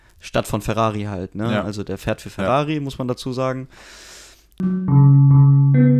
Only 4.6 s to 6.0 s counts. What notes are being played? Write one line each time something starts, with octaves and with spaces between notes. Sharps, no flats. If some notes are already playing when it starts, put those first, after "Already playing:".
Already playing: F#3
C#3
C#3
B3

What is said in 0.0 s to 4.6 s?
Stadt von Ferrari halt, ne? Ja. Also der fährt für Ferrari, muss man dazu sagen.